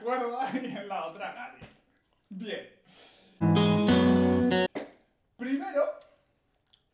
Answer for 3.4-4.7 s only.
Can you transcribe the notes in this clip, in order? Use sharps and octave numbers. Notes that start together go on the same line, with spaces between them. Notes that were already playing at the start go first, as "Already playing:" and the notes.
Already playing: G#2 E3
G#3
F#2 F#3 B3
F#3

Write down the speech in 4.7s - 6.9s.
Primero,